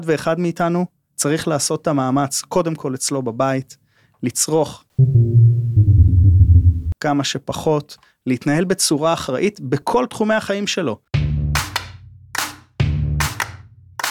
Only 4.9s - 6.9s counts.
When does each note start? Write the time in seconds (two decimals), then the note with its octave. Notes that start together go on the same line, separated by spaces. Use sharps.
4.99 C3
5.14 A#2
5.76 G#2
5.87 G2
5.97 E2
6.08 F2
6.24 G2
6.39 E2
6.54 F2